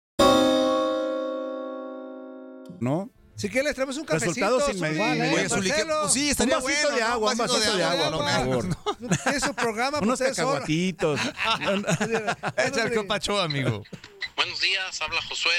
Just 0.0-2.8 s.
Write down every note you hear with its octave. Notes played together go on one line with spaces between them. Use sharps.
C4 C#4 D#4 F#4